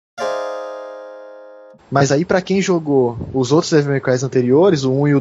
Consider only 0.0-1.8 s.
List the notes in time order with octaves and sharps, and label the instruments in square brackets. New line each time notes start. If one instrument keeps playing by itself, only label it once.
[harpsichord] D#4 G#4 C5 D5 E5 F5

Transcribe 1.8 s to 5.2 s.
Mas aí, para quem jogou os outros Devil May Cry anteriores, o 1 e o